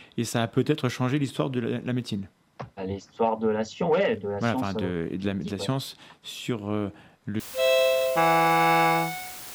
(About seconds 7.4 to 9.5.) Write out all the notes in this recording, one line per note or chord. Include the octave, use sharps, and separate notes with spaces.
C5 E5
E3 F#5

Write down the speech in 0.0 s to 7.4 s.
et ça a peut-être changé l'histoire de la, la médecine. À L'histoire de la science, ouais, de la Voilà, science. enfin, de, et de la, de la ouais. science sur euh, le